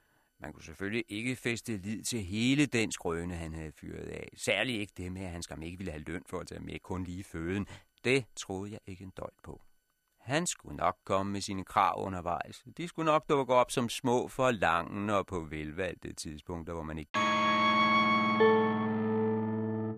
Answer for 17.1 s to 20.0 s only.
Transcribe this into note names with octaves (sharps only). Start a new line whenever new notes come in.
A2 D#4 C#6 G#6
A4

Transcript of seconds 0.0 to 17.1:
Man kunne selvfølgelig ikke feste lid til hele den skrøne, han havde fyret af. Særligt ikke det med, at han skam ikke ville have løn for at tage med kun lige føden. Det troede jeg ikke en døjt på. Han skulle nok komme med sine krav undervejs. De skulle nok dukke op som små forlangen og på velvalgte tidspunkter, hvor man ikke